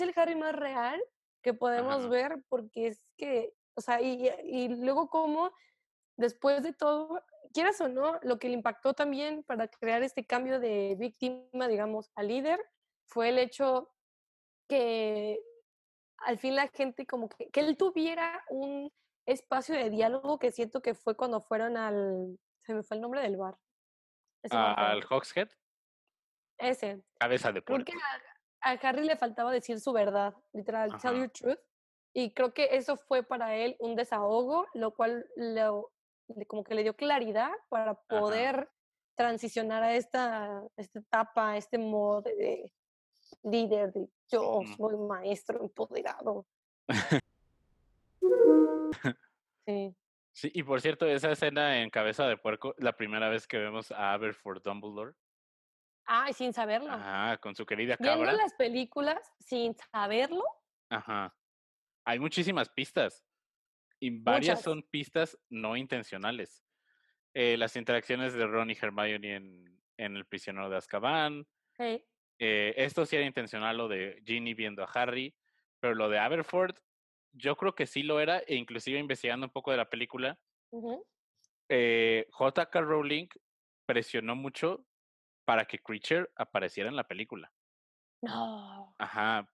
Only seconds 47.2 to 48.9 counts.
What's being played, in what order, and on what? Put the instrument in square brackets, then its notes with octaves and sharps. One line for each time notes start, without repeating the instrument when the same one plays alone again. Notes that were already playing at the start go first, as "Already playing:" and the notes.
[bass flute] F#4
B4
A#4
D#4